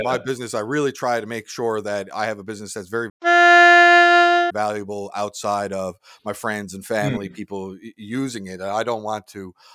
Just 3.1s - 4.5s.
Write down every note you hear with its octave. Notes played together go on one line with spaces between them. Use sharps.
F4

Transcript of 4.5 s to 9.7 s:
valuable outside of my friends and family, mm. people using it. I don't want to